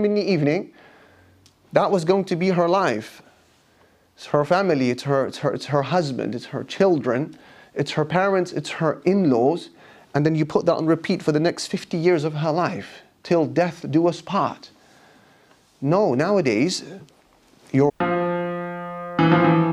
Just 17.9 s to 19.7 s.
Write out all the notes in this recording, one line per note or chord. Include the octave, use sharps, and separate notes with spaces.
F3
E3
F3
E3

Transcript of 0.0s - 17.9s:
in the evening, that was going to be her life. It's her family, it's her, it's her, it's her husband, it's her children, it's her parents, it's her in laws. And then you put that on repeat for the next 50 years of her life, till death do us part. No, nowadays, your